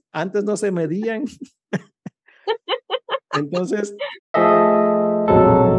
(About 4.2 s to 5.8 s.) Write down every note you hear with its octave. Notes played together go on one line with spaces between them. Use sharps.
F3 A3 G#4 A4 D#5 E5
A#1 F2 B2 F#3 G#3 A4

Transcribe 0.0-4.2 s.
antes no se medían. entonces,